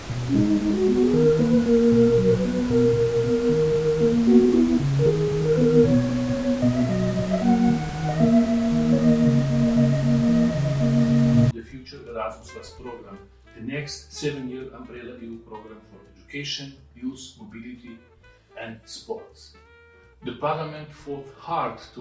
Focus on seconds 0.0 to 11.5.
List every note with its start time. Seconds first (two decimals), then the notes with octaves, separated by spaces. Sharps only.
0.09 B2
0.29 C#4
0.34 G#3 D#4
0.61 G#3
0.74 F#4
0.88 B3 F#4
1.03 G#4
1.13 D#3 A#4
1.39 A#3 B4
1.66 A#3 A#4
1.92 B2 A#4
2.18 F#3 A#4
2.31 B4
2.45 B3
2.70 B2 A#4
2.97 B2
3.23 B3
3.49 D#3
3.76 D#3
4.01 A#3
4.27 B3 F#4
4.50 F#4
4.53 B3 E4
4.79 C#3
4.99 A#4
5.05 D#3 G#4
5.32 D#3
5.45 A#4
5.53 B4
5.58 B3 A#4
5.84 B2 C#5
6.10 B3
6.36 B3
6.62 B2 D#5
6.76 E5
6.89 F#3 D#5
7.14 F#3
7.31 E5
7.41 A#3 F#5
7.68 D#3
7.93 D#3
8.09 D#5
8.20 A#3 E5
8.46 A#3
8.71 D#3
8.92 C#5
8.99 A#3 D#5
9.24 C#3
9.50 A#3
9.71 E5
9.76 C#3 D#5
10.02 A#3
10.28 E3
10.54 C#3
10.81 A#3
11.08 C#3
11.33 A#2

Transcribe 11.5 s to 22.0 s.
the future Erasmus program, the next seven-year umbrella EU program for education, youth, mobility and sports. The Parliament fought hard to